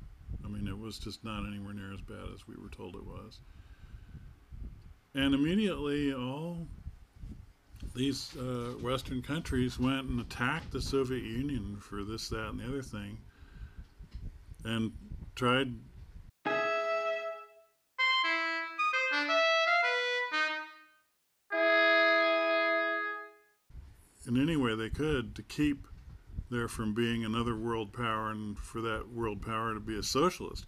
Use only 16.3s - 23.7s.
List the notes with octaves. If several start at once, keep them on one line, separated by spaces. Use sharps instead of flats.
G#4 E5
C6
E4
D#6
C5
D4
E5
F5
B4
D#4
E4 G#4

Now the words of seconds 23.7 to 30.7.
in any way they could to keep there from being another world power and for that world power to be a socialist